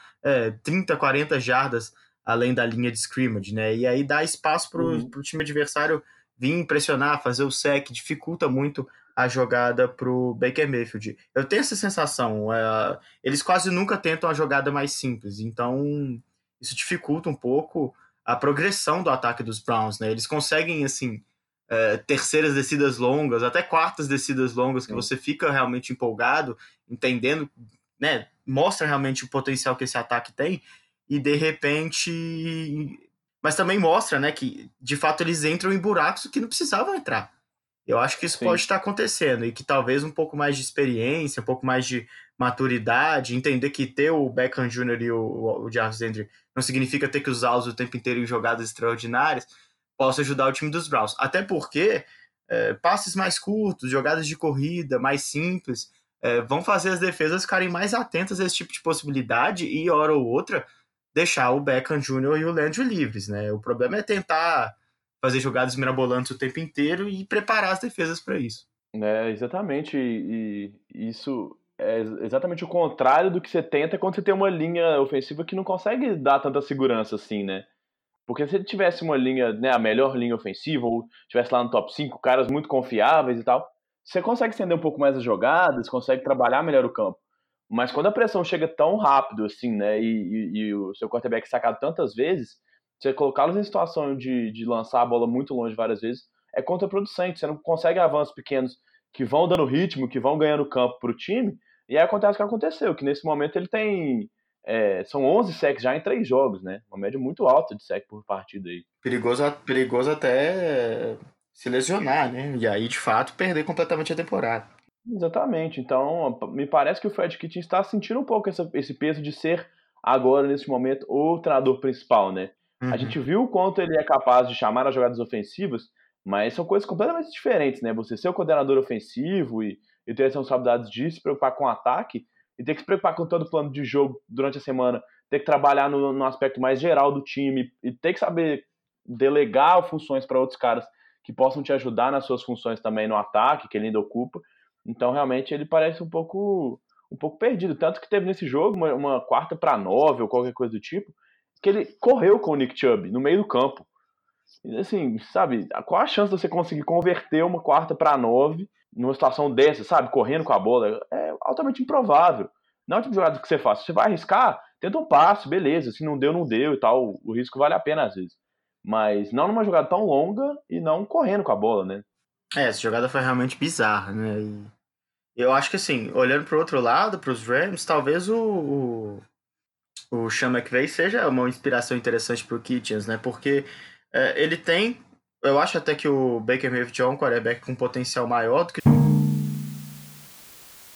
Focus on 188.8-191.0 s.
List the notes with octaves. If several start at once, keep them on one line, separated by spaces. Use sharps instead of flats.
D3 G#3 A#3 D4